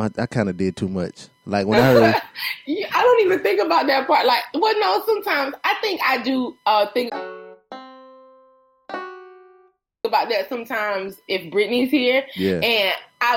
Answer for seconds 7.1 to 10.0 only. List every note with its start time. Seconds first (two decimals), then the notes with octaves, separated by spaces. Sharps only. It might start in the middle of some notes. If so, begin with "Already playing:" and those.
7.12 F#3 F#4 A4 G5 G#5
7.72 C4
8.89 F#4 G4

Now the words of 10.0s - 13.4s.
about that sometimes if Brittany's here, yeah, and I